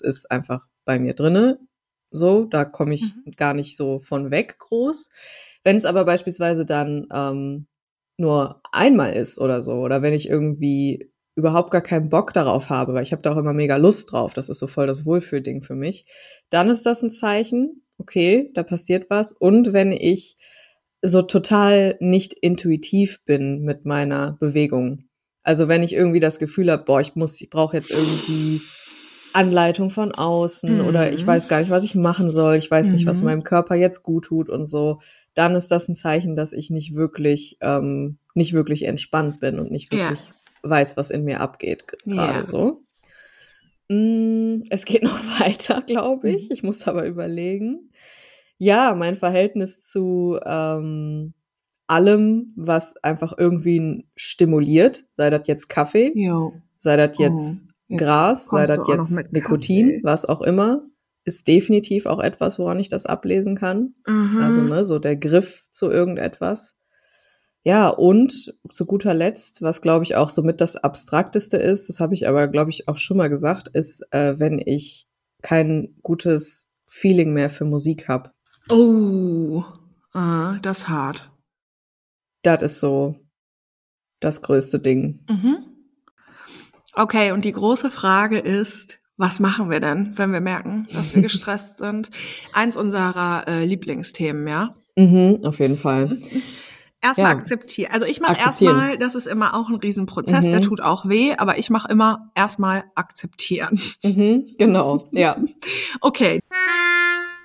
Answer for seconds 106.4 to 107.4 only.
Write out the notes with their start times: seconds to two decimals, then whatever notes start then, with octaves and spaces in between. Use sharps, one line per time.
106.53 F#4
106.67 F4